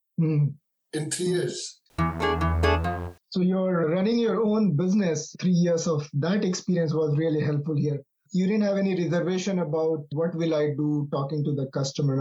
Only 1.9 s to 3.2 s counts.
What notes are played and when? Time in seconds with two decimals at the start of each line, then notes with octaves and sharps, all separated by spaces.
1.98 E2 E3
2.20 A3 D4 G#4
2.41 E3
2.63 A3 D4 G#4
2.84 F2 F3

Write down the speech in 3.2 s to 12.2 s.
So you're running your own business. Three years of that experience was really helpful here. You didn't have any reservation about what will I do talking to the customer and